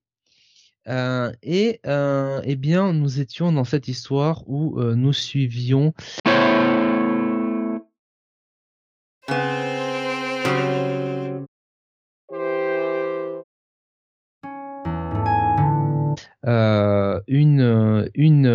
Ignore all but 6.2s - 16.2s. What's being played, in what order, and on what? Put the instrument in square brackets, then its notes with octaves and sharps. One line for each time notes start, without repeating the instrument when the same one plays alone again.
[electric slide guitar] A3 B3 E4 C5 C#5
[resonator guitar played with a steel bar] C#3 B3 [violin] C4 C5
[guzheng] C#3 [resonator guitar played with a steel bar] F#3 G3
[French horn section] E3 G4 C5
[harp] C#4
E2
G#2 A3
G#5
A2 D3 B3